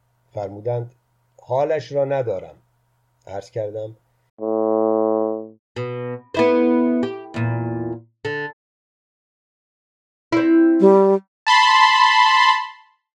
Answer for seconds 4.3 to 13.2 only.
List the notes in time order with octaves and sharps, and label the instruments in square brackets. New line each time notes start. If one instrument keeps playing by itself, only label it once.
[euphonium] A2
[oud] B2
B3 E4 C5
G4
E2 A#2
D3
C4 E4
[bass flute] G3
[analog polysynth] A5 B5 C6